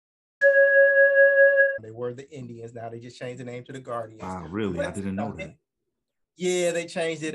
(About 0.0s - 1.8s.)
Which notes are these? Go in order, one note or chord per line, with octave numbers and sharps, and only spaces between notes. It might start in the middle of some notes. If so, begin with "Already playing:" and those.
C#5